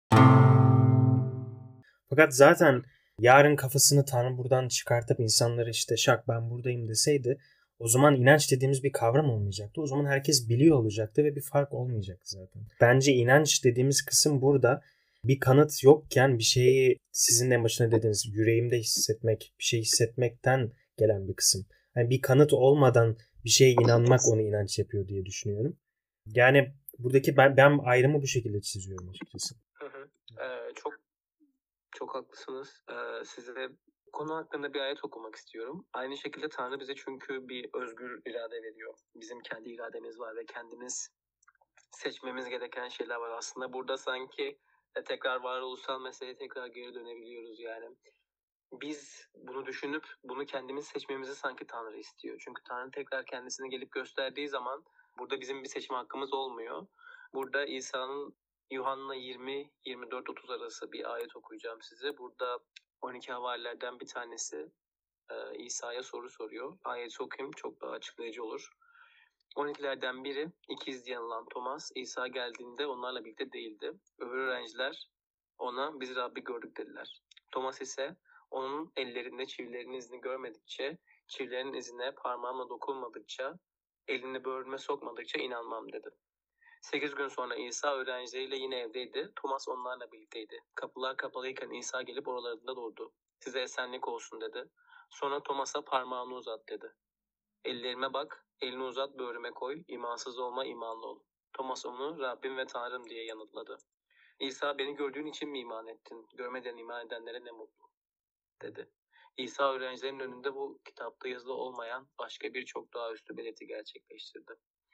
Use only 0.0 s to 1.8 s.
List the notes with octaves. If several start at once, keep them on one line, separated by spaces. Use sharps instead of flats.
A2 C3